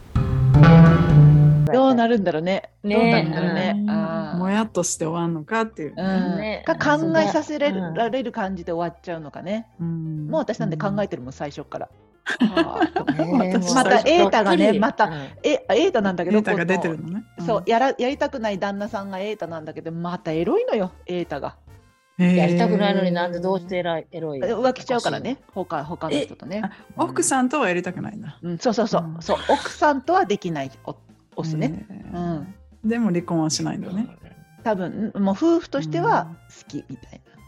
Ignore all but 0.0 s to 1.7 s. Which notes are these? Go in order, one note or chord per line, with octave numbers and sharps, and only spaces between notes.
C3
D3
E3
F2
D3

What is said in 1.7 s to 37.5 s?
どうなるんだろうね。ねどうなるんだろうね。うんあーもやっとして終わるのかっていうね。うんねか考えさせられる感じで終わっちゃうのかね。うんもう私なんで考えてるもん、最初から。また最初瑛太がね、また、うんえ、瑛太なんだけど、データが出てるのね。そう、やら、やりたくない旦那さんが瑛太なんだけど、またエロいのよ、瑛太が。うん。やりたくないのになんででどうしてエロいエロい浮気しちゃうからね、他、他の人とね。奥さんとはやりたくないんだ。うん、そうそうそう、うんそう、奥さんとはできない、お、オスね。えうーん。でも離婚はしないんだよね。多分、もう夫婦としては好きみたいな。